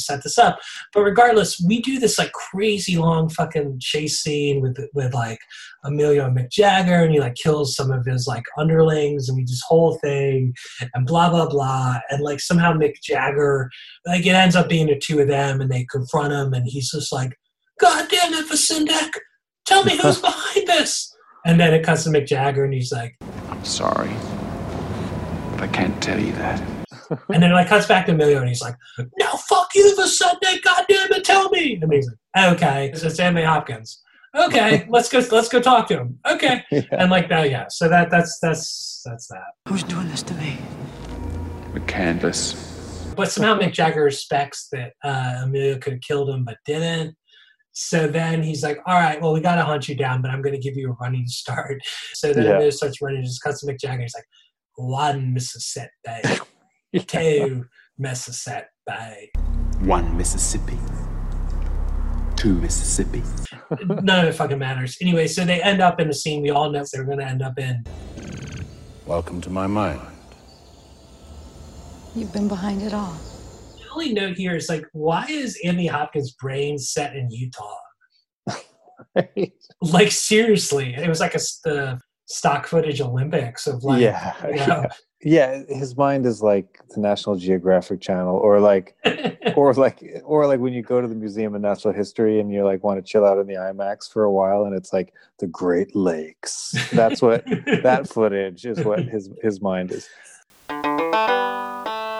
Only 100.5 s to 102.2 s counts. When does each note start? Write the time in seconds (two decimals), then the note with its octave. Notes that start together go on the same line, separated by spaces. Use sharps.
100.69 D3
100.84 D3
100.98 E3
101.13 A3
101.27 G3 B3
101.86 A3